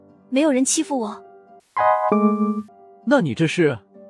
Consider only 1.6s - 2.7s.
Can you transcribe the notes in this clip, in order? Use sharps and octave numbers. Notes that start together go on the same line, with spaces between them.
D#5 F#5 G#5 B5 C6
G#3 A3 D6